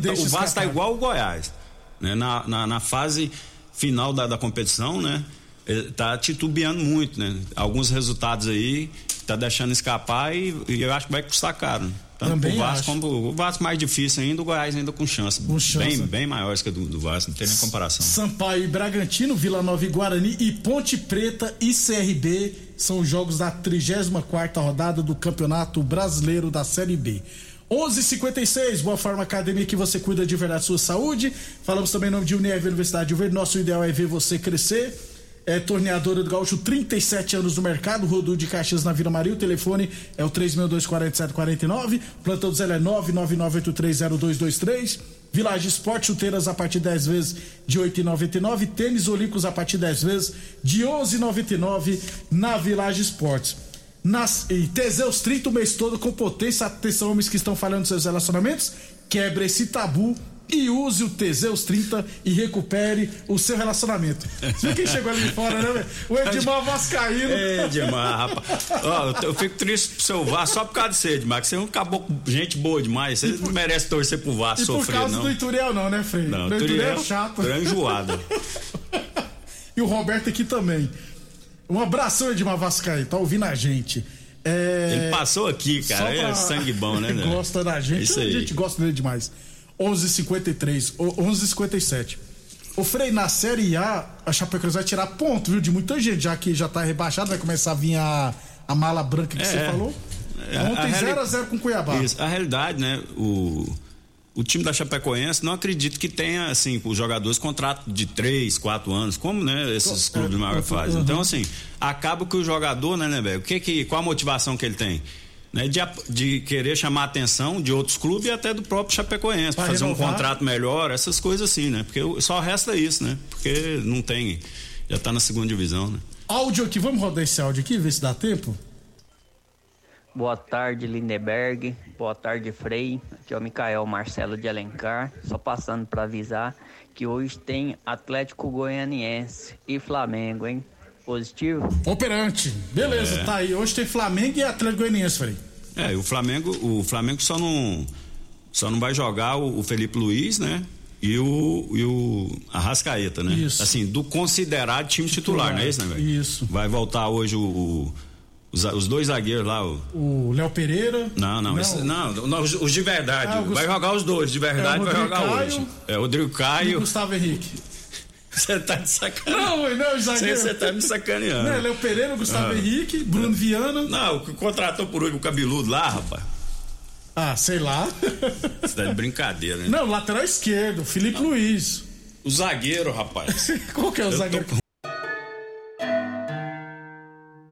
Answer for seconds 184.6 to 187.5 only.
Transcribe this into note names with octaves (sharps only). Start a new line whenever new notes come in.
F#4 D#5
A4
G#2 B3 D#5 E5
D#3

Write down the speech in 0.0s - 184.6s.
É. Deixa o Vasco tá igual o Goiás. Né? Na, na, na fase final da, da competição, né? Tá titubeando muito, né? Alguns resultados aí tá deixando escapar e, e eu acho que vai custar caro. né? Tanto Também o Vasco acho. como o Vasco mais difícil ainda, o Goiás ainda com chance. Com chance. Bem, bem maiores que a do, do Vasco, não tem nem comparação. Sampaio e Bragantino, Vila Nova e Guarani e Ponte Preta e CRB são os jogos da 34ª rodada do Campeonato Brasileiro da Série B. 11:56 Boa Forma Academia que você cuida de verdade da sua saúde. Falamos também em nome de Unirv Universidade de Verde. Nosso ideal é ver você crescer. É torneadora do Gaúcho, 37 anos no mercado, Rodu de Caxias na Vila Maria. O telefone é o 3624749. Plantão do Zé é 999830223. Village Esporte, chuteiras a partir de 10 vezes de 8,99. Tênis Olímpicos a partir de 10 vezes de 11,99 na Village Esportes. Nas, e Teseus 30 o mês todo com potência. Atenção, homens que estão falhando seus relacionamentos. Quebre esse tabu e use o Teseus 30 e recupere o seu relacionamento. Você viu quem chegou ali de fora, né? O Edmar Vascaíno. É, Edmar, rapaz. Ó, eu fico triste pro seu Vasco só por causa de você, Edmar, que você é um caboclo, gente boa demais. Você não merece torcer pro Vasco E por sofrer, causa não. do Ituriel, não, né, Frei? Não, o Ituriel Turiel é chato. Turiel é. E o Roberto aqui também. Um abração, Edmar Vascaíno, tá ouvindo a gente. É... Ele passou aqui, cara. É pra- sangue bom, né? né? Gosta da gente. Isso a aí. gente gosta dele demais. 11:53, o- 11:57. O Frei na Série A, a Chapecoense vai tirar ponto, viu, de muita gente, já que já tá rebaixado, vai começar a vir a, a mala branca que É, você falou. É, Ontem reali- 0 a 0 com Cuiabá. Isso, a realidade, né? O, o time da Chapecoense não acredito que tenha, assim, os jogadores contrato de 3, 4 anos, como, né, esses É, clubes maiores é, fazem. uhum. Então, assim, acaba que o jogador, né, né, velho? O que que, qual a motivação que ele tem? Né, de, de querer chamar a atenção de outros clubes e até do próprio Chapecoense, Pra fazer renovar. um contrato melhor, essas coisas assim, né? Porque só resta isso, né? Porque não tem, já tá na segunda divisão, né? Áudio aqui, vamos rodar esse áudio aqui, ver se dá tempo? Boa tarde, Lindeberg. Boa tarde, Frei. Aqui é o Micael Marcelo de Alencar. Só passando para avisar que hoje tem Atlético Goianiense e Flamengo, hein? Positivo? Operante. Beleza, É. tá aí. Hoje tem Flamengo e Atlético Goianiense, Frei. É, o Flamengo, o Flamengo só não só não vai jogar o, o Felipe Luiz, né? E o e o Arrascaeta, né? Isso. Assim, do considerado time titular, Titular. não é isso, né, velho? Isso. Vai voltar hoje o, o- os, os dois zagueiros lá, o Léo Pereira. não, não, esse- não, não, os, os de verdade. Ah, o Gust- vai jogar os dois, de verdade É, vai jogar Caio hoje. É, o Rodrigo E o Caio. Gustavo Henrique. Você tá de sacanagem. Não, não, zagueiro. você tá me sacaneando. Léo Pereira, Gustavo Ah. Henrique, Bruno Viana. Não, o que contratou por hoje o cabeludo lá, rapaz. Ah, sei lá. Você tá de brincadeira, né? Não, lateral esquerdo, Felipe Luiz. O zagueiro, rapaz. Qual que é o Eu zagueiro?